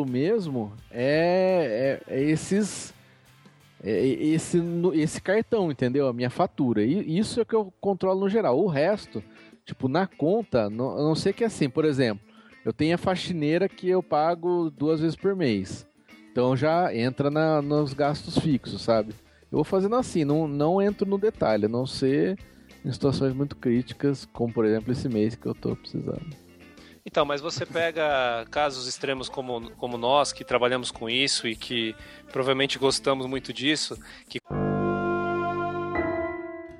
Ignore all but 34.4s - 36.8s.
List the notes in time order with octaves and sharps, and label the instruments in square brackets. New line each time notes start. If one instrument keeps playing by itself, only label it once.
[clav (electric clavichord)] G1 C#5 [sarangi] F4
[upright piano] E4 B6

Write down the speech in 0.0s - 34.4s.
mesmo é, é- é esses. é esse, no- esse cartão, entendeu? A minha fatura. E isso é o que eu controlo no geral. O resto, tipo, na conta, não, a não sei que é assim, por exemplo, eu tenho a faxineira que eu pago duas vezes por mês. Então já entra na- nos gastos fixos, sabe? Eu vou fazendo assim, não, não entro no detalhe, a não ser em situações muito críticas, como por exemplo esse mês que eu tô precisando. Então, mas você pega casos extremos como, como nós, que trabalhamos com isso e que provavelmente gostamos muito disso, que